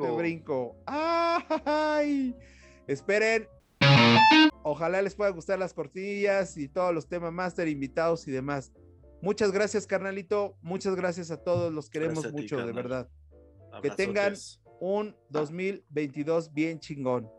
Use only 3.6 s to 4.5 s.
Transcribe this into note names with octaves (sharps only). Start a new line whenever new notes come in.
C#3
A#2
A5
D#4